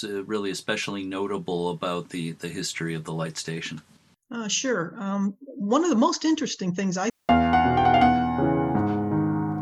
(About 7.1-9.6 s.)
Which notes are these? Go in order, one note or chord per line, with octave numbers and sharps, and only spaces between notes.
E2 F5
F#5
B2
G5
F#5
F5
E2 F#5
C#3 E3
G#2
D#3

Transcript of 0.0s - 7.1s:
uh, really especially notable about the, the history of the light station? Uh, sure. Um, one of the most interesting things I